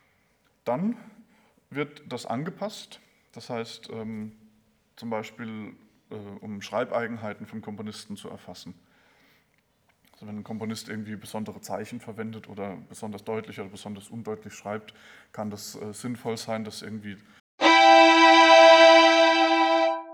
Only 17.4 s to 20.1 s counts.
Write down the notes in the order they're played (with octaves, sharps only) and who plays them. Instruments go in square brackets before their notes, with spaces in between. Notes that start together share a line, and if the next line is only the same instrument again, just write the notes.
[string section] E4 G5